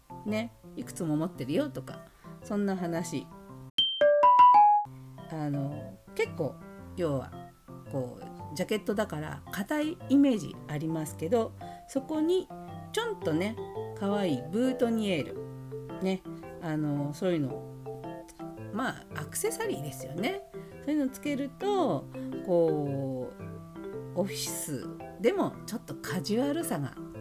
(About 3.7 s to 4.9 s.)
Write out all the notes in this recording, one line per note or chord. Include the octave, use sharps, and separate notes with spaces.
G7
D5
B5
B5
G#5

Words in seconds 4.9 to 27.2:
あの結構要はこうジャケットだから硬いイメージありますけどそこにちょんとね可愛いブートニエール。ね。あのそういうの。まあアクセサリーですよね。そういうのつけるとこうオフィスでもちょっとカジュアルさが